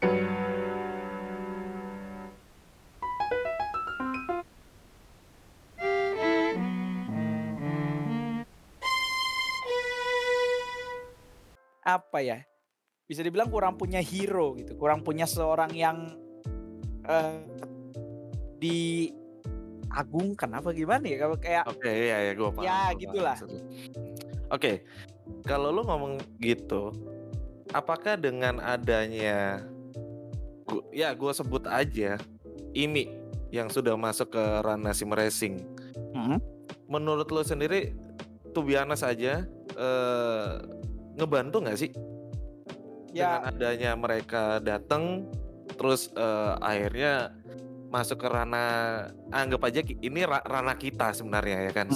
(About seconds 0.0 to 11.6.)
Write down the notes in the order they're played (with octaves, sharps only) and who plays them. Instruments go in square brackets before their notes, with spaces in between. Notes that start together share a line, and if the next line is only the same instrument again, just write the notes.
[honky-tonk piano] G2 F#3 B4 C#7
[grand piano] B5
G#5
B4
E5
G#5
E6
F6
C4
D#7
F4
[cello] G4 F5
E4 A4
F#3 B3
A2 D#3
D3 E3
A#3
[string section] C6
B4